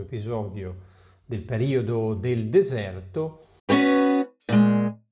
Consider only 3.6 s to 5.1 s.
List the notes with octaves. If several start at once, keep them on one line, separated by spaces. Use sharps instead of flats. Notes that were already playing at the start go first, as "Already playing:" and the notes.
B3 C#4 F#4 G4 B4
A#2 G#3